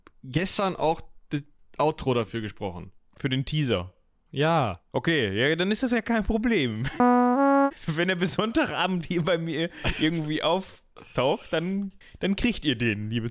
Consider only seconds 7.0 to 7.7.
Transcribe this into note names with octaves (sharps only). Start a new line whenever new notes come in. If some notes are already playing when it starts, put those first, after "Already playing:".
Already playing: B3
C#4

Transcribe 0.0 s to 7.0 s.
gestern auch das Outro dafür gesprochen. Für den Teaser. Ja. Okay, ja, dann ist das ja kein Problem.